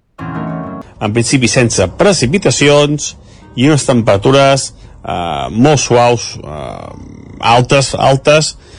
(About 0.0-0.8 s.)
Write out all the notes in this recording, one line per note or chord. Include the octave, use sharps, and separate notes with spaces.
F#1 E2 A#2 C4 C#4 F6
G3 A3 D#4 A#4
E2 C#5
F#2 F#3